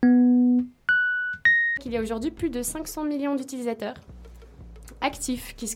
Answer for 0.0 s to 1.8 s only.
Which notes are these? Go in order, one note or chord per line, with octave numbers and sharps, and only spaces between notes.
B3
F#6
A#6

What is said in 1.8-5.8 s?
qu'il y a aujourd'hui plus de 500 millions d'utilisateurs actifs qui se